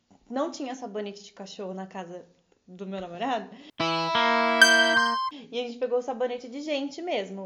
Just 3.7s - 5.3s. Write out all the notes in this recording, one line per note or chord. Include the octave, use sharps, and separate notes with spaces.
E3 E4
A#3
G6
C6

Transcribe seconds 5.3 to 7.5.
e a gente pegou o sabonete de gente mesmo.